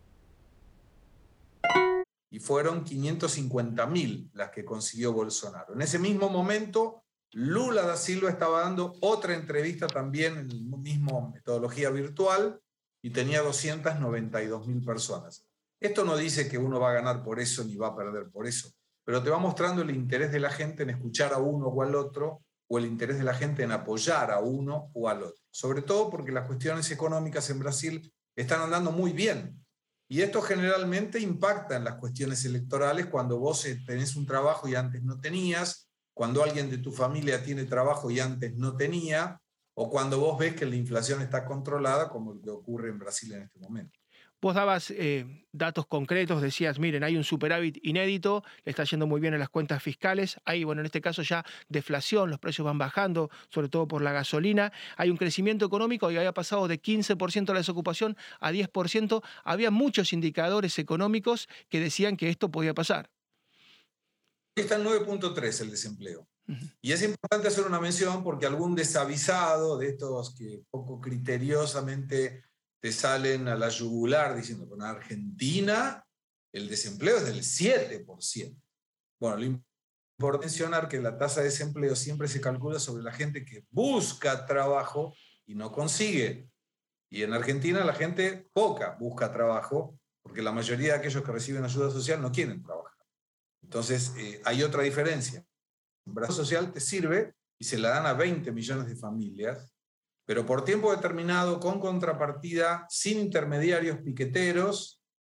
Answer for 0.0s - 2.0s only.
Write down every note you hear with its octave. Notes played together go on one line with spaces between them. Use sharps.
F5
B5
F#4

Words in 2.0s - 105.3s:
y fueron 550.000 las que consiguió Bolsonaro. En ese mismo momento, Lula da Silva estaba dando otra entrevista también en la misma metodología virtual y tenía 292 mil personas. Esto no dice que uno va a ganar por eso ni va a perder por eso, pero te va mostrando el interés de la gente en escuchar a uno o al otro o el interés de la gente en apoyar a uno o al otro. Sobre todo porque las cuestiones económicas en Brasil están andando muy bien. Y esto generalmente impacta en las cuestiones electorales cuando vos eh, tenés un trabajo y antes no tenías, cuando alguien de tu familia tiene trabajo y antes no tenía, o cuando vos ves que la inflación está controlada, como lo que ocurre en Brasil en este momento. Vos dabas eh, datos concretos, decías, miren, hay un superávit inédito, le está yendo muy bien en las cuentas fiscales, hay, bueno, en este caso ya deflación, los precios van bajando, sobre todo por la gasolina, hay un crecimiento económico y había pasado de 15% de la desocupación a 10%, había muchos indicadores económicos que decían que esto podía pasar está en 9.3 el desempleo. Y es importante hacer una mención porque algún desavisado de estos que poco criteriosamente te salen a la yugular diciendo que en Argentina el desempleo es del 7%. Bueno, lo importante mencionar que la tasa de desempleo siempre se calcula sobre la gente que busca trabajo y no consigue. Y en Argentina la gente poca busca trabajo porque la mayoría de aquellos que reciben ayuda social no quieren trabajar. Entonces, eh, hay otra diferencia. El brazo social te sirve y se la dan a 20 millones de familias, pero por tiempo determinado, con contrapartida, sin intermediarios piqueteros